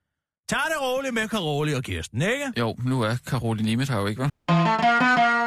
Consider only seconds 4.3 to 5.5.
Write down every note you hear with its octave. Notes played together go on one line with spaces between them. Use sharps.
E3
A3
A3
A#3
B3
A#3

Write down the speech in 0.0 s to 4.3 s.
Tag det roligt med Karoli og Kirsten, ikke? Jo, nu er Caroline Nimet her jo ikke, hva'?